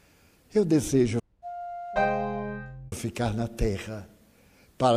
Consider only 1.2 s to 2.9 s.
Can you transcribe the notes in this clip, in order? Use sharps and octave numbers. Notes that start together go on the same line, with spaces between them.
F5
F1 G#3 C5 D#5 G5